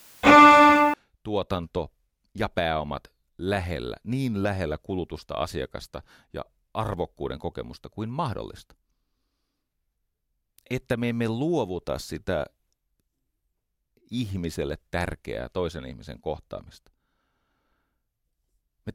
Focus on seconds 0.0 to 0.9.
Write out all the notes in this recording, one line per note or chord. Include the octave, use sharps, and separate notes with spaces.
D4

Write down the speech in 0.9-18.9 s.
tuotanto ja pääomat lähellä, niin lähellä kulutusta asiakasta ja arvokkuuden kokemusta kuin mahdollista. Että me emme luovuta sitä ihmiselle tärkeää toisen ihmisen kohtaamista. Me